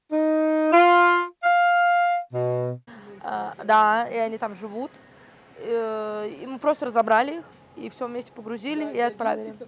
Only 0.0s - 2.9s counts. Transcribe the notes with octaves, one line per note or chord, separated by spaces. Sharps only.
D#4
F4
F5
B2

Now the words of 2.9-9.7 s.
А, да, и они там живут. Э, и мы просто разобрали их и все вместе погрузили да, и отправили.